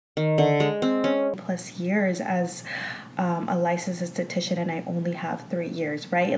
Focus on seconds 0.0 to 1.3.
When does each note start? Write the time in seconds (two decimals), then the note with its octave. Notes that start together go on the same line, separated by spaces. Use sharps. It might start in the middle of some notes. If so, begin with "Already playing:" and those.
0.17 D#3
0.38 D3
0.60 G#3
0.82 C4
1.04 C#4